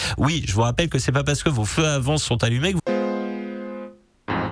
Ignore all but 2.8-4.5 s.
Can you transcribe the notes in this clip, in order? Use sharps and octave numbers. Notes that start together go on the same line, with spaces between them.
G#3 B3 F4 C5
A1 F2 G#2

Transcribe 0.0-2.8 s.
Oui, je vous rappelle que c'est pas parce que vos feux avant sont allumés que